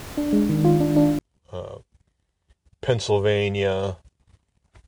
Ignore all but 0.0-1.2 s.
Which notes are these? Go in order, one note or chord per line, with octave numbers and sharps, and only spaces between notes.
D4
G#3
D#3
F4
D4
D4